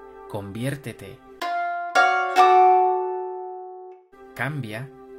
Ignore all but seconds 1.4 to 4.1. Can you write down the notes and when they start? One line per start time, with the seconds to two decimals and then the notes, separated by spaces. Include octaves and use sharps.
1.42 F4
1.95 F#4 C#5 D5 F5
2.36 F#4 A4 F#5 D6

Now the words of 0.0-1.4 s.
conviértete,